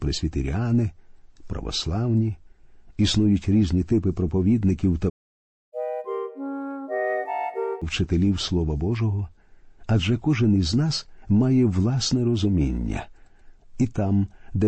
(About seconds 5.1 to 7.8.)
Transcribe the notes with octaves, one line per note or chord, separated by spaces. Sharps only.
B4 D#5 G5
G4 A#4 C6
C#4
G4 B4 D#5 F#5
F5 F#5 A5 A#5
G4 A#4